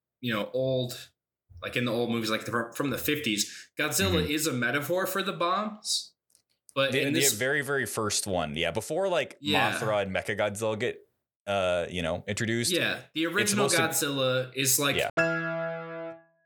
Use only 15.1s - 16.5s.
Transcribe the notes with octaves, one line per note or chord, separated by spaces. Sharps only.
E3 E5 F6 G#6 E7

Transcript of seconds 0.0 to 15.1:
you know old like in the old movies like the, from the 50s Godzilla Mhm. is a metaphor for the bombs but The, in the very very first one, yeah, before like Yeah. Mothra and Mechagodzilla get uh you know introduced. yeah the original supposed to- Godzilla is like Yeah.